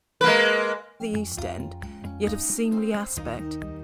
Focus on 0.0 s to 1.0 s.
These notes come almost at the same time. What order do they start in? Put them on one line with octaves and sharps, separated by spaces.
B4 A#3 G#3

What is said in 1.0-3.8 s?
the East End, yet of seemly aspect,